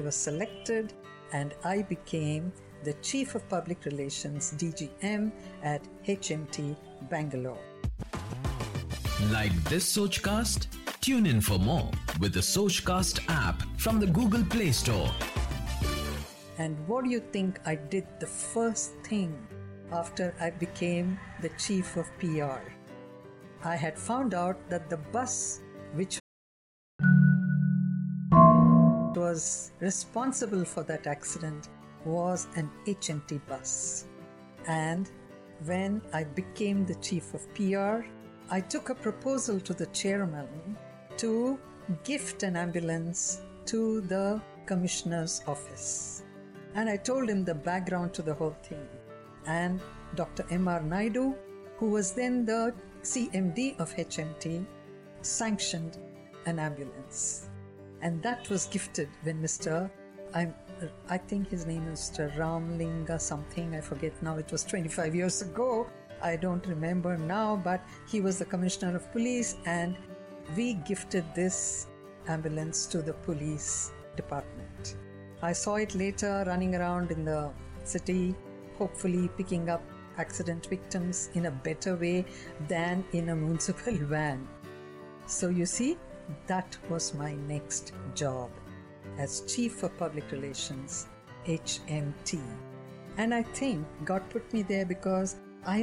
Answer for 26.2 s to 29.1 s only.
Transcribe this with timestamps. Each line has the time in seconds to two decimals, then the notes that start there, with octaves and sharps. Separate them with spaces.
26.99 D3 F#3 F#6
28.32 E3 A#3 E5 C6 C#6